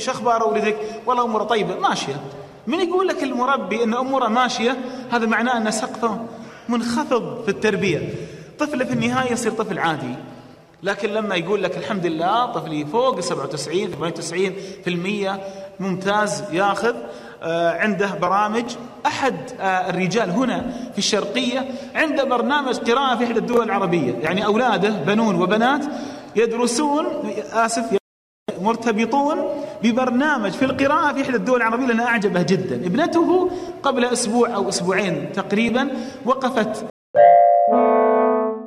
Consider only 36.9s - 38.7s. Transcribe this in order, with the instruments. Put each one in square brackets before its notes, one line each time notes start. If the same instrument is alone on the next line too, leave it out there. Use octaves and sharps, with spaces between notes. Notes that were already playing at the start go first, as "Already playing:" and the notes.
[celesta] C5 D5 F5
[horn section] A3 B3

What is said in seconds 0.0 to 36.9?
شخبار ولدك والله أموره طيبة ماشية. من يقول لك المربي أن أموره ماشية هذا معناه أن سقفه منخفض في التربية. طفل في النهاية يصير طفل عادي. لكن لما يقول لك الحمد لله طفلي فوق 97 98 في المية ممتاز ياخذ آه، عنده برامج. أحد آه، الرجال هنا في الشرقية عنده برنامج قراءة في إحدى الدول العربية. يعني أولاده بنون وبنات يدرسون آسف مرتبطون ببرنامج في القراءة في إحدى الدول العربية لأنه أعجبه جدا. ابنته قبل أسبوع أو أسبوعين تقريبا وقفت